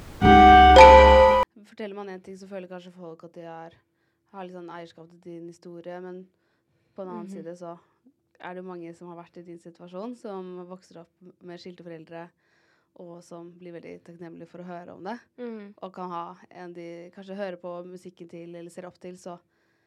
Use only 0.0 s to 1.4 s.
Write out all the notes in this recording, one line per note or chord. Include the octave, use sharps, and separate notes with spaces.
C#2 D#4 G4 F#5
G#3 C5 A5 B5 D7